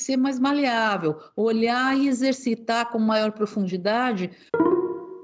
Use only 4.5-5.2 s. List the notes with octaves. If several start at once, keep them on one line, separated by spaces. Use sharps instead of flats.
A#4
E4
F4
F#4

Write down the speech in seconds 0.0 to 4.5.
ser mais maleável, olhar e exercitar com maior maior profundidade